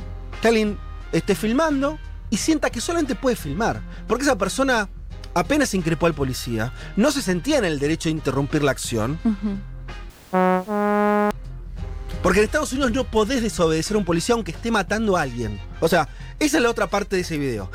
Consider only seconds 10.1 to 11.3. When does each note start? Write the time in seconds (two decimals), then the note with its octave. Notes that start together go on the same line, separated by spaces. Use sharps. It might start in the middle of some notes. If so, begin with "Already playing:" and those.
10.33 F#3
10.69 G#3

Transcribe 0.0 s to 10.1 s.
que alguien esté filmando y sienta que solamente puede filmar, porque esa persona apenas increpó al policía, no se sentía en el derecho de interrumpir la acción.